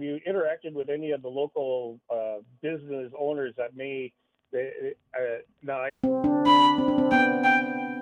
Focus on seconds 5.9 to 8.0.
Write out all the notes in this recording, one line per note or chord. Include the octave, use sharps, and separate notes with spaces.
C4
D4
D4 B5
C4
D4
C4
B3 G5
G5